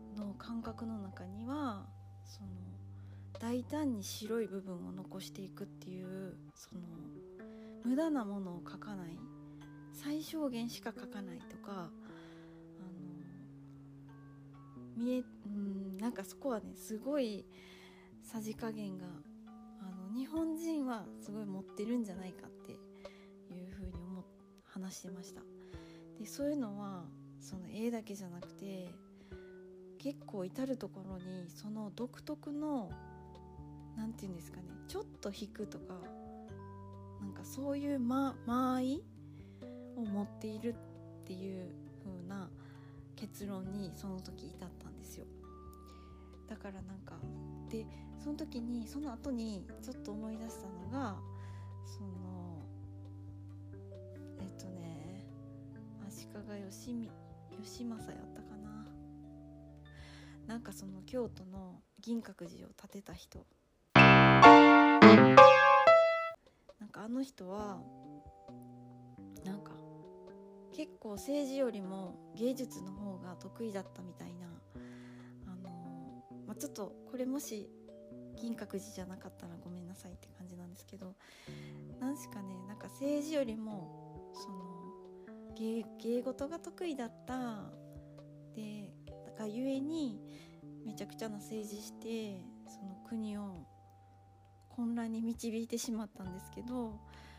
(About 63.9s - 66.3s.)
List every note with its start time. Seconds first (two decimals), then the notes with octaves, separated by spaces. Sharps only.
63.95 C2 E7
64.42 D4 A#4 F5 A5 C#6
65.02 A2 G#3 A3
65.17 C3
65.37 C5 C#5 G#5 D6
65.87 E5